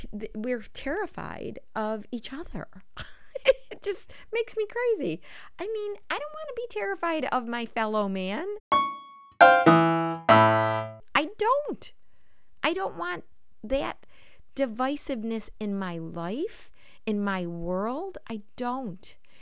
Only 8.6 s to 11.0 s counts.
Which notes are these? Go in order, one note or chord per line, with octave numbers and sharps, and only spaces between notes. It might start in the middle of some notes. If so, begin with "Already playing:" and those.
C#6
C5 F5 G5
E3 D#6
A2 B5 E6